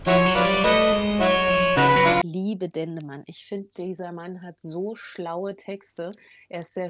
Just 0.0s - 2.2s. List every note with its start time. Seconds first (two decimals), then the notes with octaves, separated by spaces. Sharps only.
0.07 F3 E4 F#4 C#5
0.26 F#3
0.35 F4 B4 D5
0.45 G3
0.64 A3 B4 D#5
0.92 G#3
1.20 F#3 E4 F#4 C#5
1.49 F3
1.77 C#3 D#4 F#4 B4
1.96 F#3
2.05 D4 F4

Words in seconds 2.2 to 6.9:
liebe Dendemann. Ich finde, dieser Mann hat so schlaue Texte. Er ist der